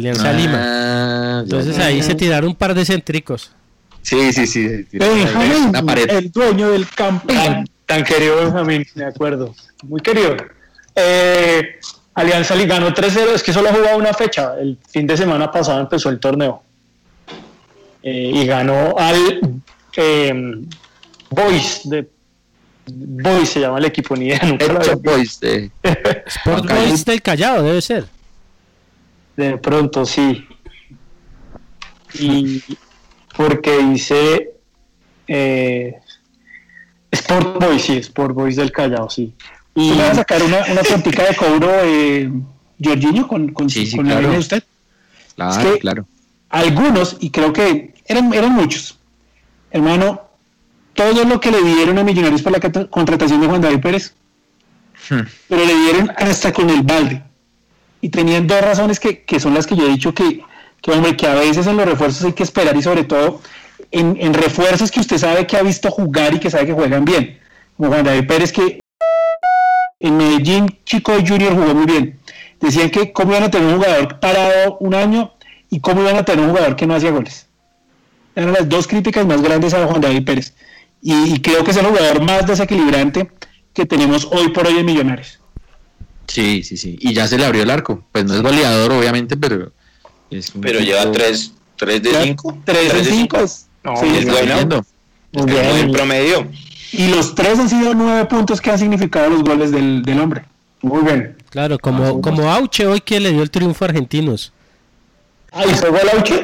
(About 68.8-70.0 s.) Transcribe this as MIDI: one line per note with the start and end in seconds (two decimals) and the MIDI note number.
69.01 69.32 76
69.44 69.85 78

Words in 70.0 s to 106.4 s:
en Medellín, Chico Junior jugó muy bien. Decían que cómo iban a tener un jugador parado un año y cómo iban a tener un jugador que no hacía goles. Eran las dos críticas más grandes a Juan David Pérez. Y, y creo que es el jugador más desequilibrante que tenemos hoy por hoy en Millonarios. Sí, sí, sí. Y ya se le abrió el arco. Pues no es goleador, obviamente, pero. Es Pero tipo- lleva 3 tres de 5. 3 de 5. No, Sí, es bueno. Es bien. el promedio. Y los tres han sido nueve puntos que han significado los goles del, del hombre. Muy bien. Claro, como, como Auche hoy que le dio el triunfo a Argentinos. Ah, ¿y fue gol Auche?